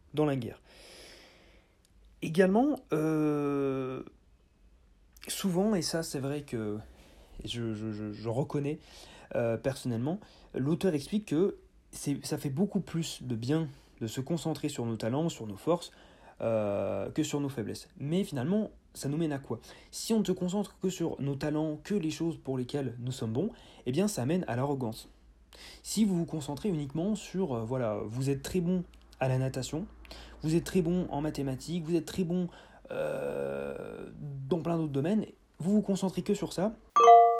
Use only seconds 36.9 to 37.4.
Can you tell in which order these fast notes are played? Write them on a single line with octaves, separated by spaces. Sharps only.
D6 A#4 C#6 F5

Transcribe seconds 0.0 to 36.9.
dans la guerre. Également, souvent, et ça c'est vrai que je, reconnais euh, personnellement, l'auteur explique que ça fait beaucoup plus de bien de se concentrer sur nos talents, sur nos forces, euh, que sur nos faiblesses. Mais finalement, ça nous mène à quoi? Si on ne se concentre que sur nos talents, que les choses pour lesquelles nous sommes bons, eh bien ça mène à l'arrogance. Si vous vous concentrez uniquement sur, euh, voilà, vous êtes très bon à la natation, vous êtes très bon en mathématiques, vous êtes très bon dans plein d'autres domaines, vous vous concentrez que sur ça,